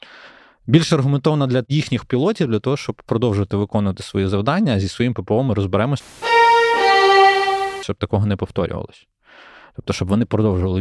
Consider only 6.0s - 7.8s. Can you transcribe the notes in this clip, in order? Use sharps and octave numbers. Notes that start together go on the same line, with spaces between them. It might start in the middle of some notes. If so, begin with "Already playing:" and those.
A#4
G4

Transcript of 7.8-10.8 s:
щоб такого не повторювалося. Тобто, щоб вони продовжували